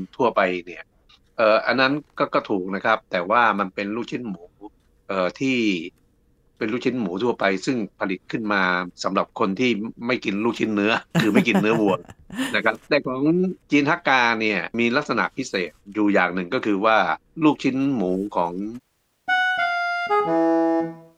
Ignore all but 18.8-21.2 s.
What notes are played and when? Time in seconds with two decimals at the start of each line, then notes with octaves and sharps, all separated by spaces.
19.29 F#5
19.58 F5
20.10 G#4
20.26 E3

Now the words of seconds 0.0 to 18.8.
ทั่วไปเนี่ยเอ่ออันนั้นก็ก็ถูกนะครับ แต่ว่ามันเป็นลูกชิ้นหมูเอ่อที่เป็นลูกชิ้นหมูทั่วไป ซึ่งผลิตขึ้นมาสำหรับคนที่ไม่กินลูกชิ้นเนื้อ คือไม่กินเนื้อวัวนะครับแต่ของจีนฮักกาเนี่ยมีลักษณะพิเศษอยู่อย่างหนึ่งก็คือว่าลูกชิ้นหมูของ